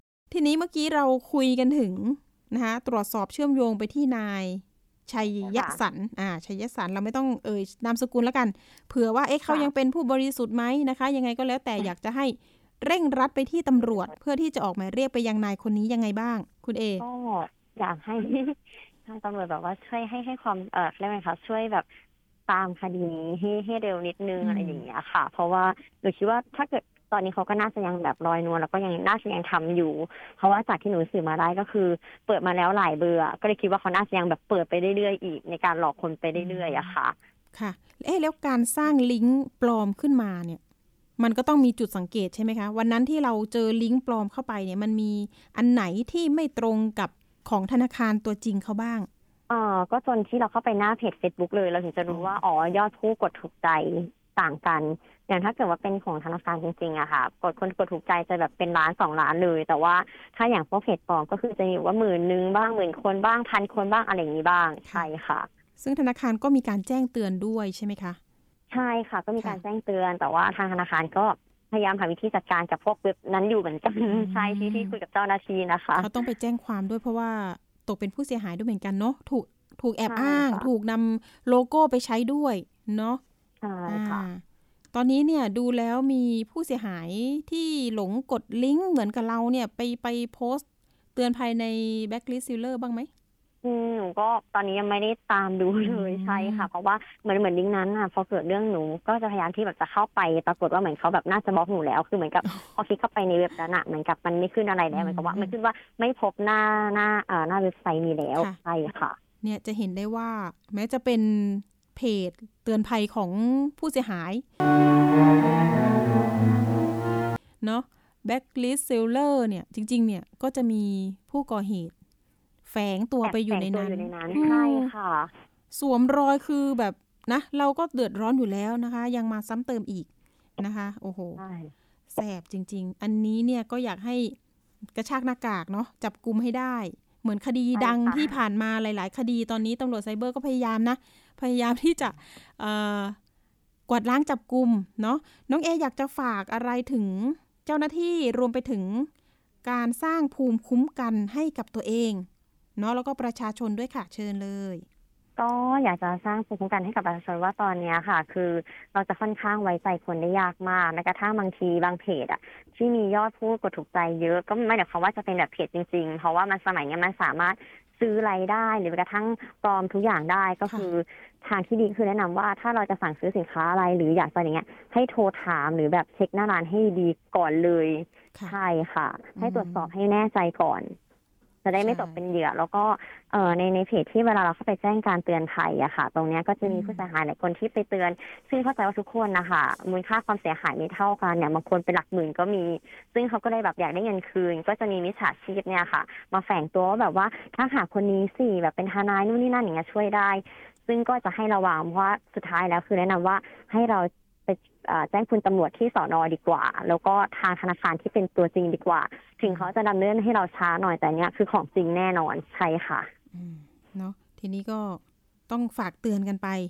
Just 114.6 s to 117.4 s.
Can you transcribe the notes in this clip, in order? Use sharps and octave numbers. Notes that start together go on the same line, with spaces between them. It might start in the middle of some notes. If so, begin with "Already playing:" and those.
Already playing: D3 F#4
D#3 D4
E3 A#3
B2 A3
A#2 A3
A2 B3
A#2 E4
A#2 F4